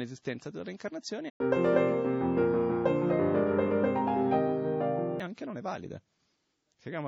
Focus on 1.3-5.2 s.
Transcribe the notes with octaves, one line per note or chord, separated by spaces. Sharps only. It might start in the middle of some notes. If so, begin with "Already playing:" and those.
C3 A#4
F3 C5
A#4 D5
C3 C5
A#3
C3
F2
A#2 A#4
A#2
A#2
D3 C5
F3
C5 D#5
G2
G#3 A#4 D5
G2 A#4
C5
G#3 A#4 D5
C3 C5
C3 G5 A#5
F5 G#5
C3
D#3 D#5 G5
C3
D#3
C3 D5 F5
F3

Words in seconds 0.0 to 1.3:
esistenza della reincarnazione